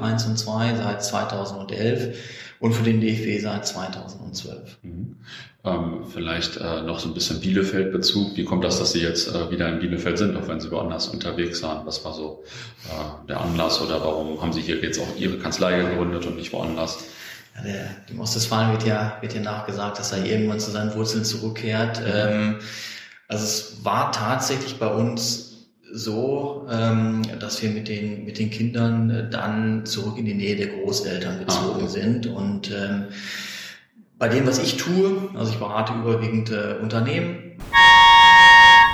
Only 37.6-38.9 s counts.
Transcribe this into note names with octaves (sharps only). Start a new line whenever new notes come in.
A#5 C#6 G#6 A#6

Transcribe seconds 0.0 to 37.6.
1 und 2 seit 2011 und für den DFB seit 2012. Mhm. Ähm, vielleicht äh, noch so ein bisschen Bielefeld-Bezug. Wie kommt das, dass Sie jetzt äh, wieder in Bielefeld sind, auch wenn Sie woanders unterwegs waren? Was war so äh, der Anlass oder warum haben Sie hier jetzt auch Ihre Kanzlei gegründet und nicht woanders? Ja, der, dem Ostwestfalen wird ja, wird ja nachgesagt, dass er irgendwann zu seinen Wurzeln zurückkehrt. Ähm, also es war tatsächlich bei uns so, ähm, dass wir mit den, mit den Kindern äh, dann zurück in die Nähe der Großeltern gezogen Ah. sind. Und ähm, bei dem, was ich tue, also ich berate überwiegend äh, Unternehmen,